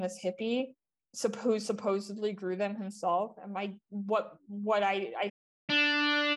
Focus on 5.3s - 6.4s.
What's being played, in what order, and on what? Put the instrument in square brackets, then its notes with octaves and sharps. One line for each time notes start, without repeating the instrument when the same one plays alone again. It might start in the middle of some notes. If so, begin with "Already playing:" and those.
[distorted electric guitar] D4